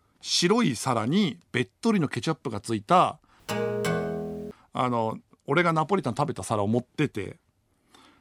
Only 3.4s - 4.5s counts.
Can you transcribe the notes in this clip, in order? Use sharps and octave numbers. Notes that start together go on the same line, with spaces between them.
A#2 G#3
E2 C5 F#5